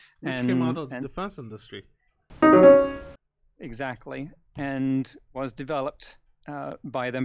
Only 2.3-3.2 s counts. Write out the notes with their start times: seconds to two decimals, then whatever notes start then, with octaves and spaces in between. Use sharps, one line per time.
2.42 D#4
2.53 F#3
2.63 C#4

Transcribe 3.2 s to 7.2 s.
Exactly, and was developed uh, by them.